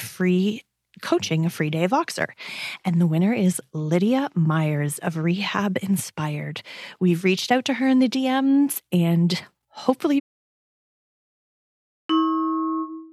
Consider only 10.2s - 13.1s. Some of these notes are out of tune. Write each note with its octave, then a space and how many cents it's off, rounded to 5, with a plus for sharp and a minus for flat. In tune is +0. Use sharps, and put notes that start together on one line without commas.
E4 -45 C#6 -30